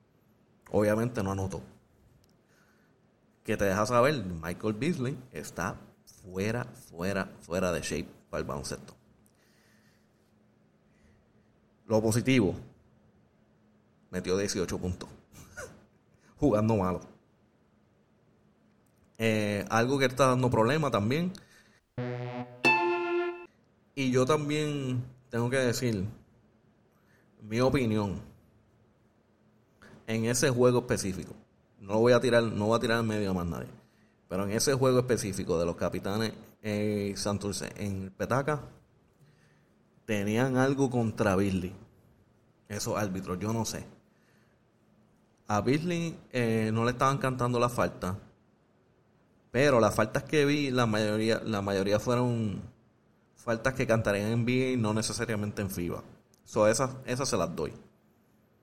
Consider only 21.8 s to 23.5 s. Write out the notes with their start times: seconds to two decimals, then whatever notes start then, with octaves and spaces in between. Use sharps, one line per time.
21.98 B2
22.65 F4 A5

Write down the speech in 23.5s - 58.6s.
Y yo también tengo que decir mi opinión en ese juego específico. No voy a tirar, no voy a tirar en medio a más nadie. Pero en ese juego específico de los capitanes eh, Santurce en Petaca, tenían algo contra Billy. Esos árbitros, yo no sé. A Billy eh, no le estaban cantando la falta. Pero las faltas que vi, la mayoría, la mayoría fueron faltas que cantarían en NBA y no necesariamente en FIBA. So, esas, esas se las doy.